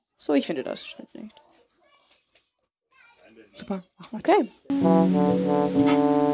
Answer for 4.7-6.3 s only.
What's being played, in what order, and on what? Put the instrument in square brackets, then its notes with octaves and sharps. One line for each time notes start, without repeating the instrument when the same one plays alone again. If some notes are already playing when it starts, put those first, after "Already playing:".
Already playing: [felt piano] C#4
[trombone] E3 [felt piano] F#3
[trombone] D3
[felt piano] B4
[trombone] D3
[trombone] D3 [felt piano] C#4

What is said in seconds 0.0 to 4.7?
So, ich finde, das stimmt nicht. Super. Okay.